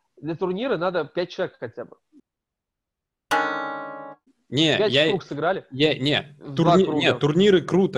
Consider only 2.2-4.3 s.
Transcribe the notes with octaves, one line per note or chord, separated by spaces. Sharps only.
D3 D#3 G#3 C#4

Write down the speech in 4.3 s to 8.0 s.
Не, 5 я, круг сыграли. я, не, турни- не, турниры круто.